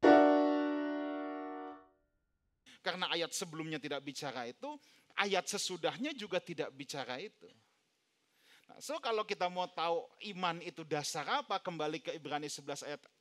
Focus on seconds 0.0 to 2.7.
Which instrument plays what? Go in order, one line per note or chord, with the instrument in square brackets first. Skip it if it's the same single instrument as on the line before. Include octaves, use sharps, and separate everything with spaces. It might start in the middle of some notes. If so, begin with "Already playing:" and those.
[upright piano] D4 F#4 A#4 D5 E5